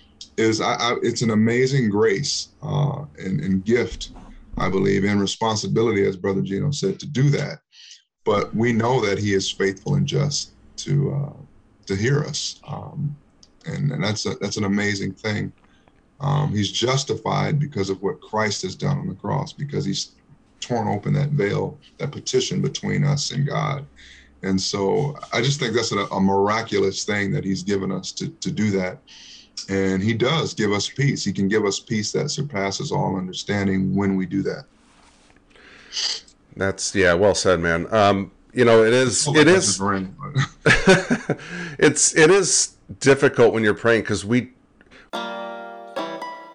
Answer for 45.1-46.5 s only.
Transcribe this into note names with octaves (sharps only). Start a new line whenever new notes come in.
G3 A#3 F4
E3 G3 C#5
B5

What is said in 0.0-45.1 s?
is I, I, it's an amazing grace uh, and, and gift, I believe, and responsibility, as Brother Gino said, to do that. But we know that He is faithful and just to uh, to hear us, um, and, and that's a, that's an amazing thing. Um, he's justified because of what Christ has done on the cross, because He's torn open that veil, that petition between us and God. And so I just think that's a, a miraculous thing that He's given us to to do that and he does give us peace. He can give us peace that surpasses all understanding when we do that. That's yeah, well said, man. Um, you know, it is it is it's it is difficult when you're praying because we